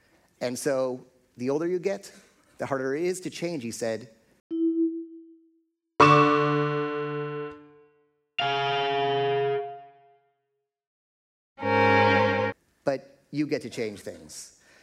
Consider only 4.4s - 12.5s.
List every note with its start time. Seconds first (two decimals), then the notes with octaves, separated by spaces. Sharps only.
4.51 E4
6.00 D3 C#6 D6 E7
8.40 G#4 F5
11.62 G#2 C#4 A#4 C5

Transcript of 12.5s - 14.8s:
but you get to change things.